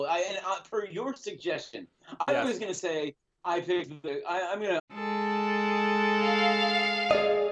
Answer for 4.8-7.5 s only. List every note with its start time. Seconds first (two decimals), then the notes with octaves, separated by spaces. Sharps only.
4.94 G#3 A4
6.22 F5
7.11 G#4 D5 D#5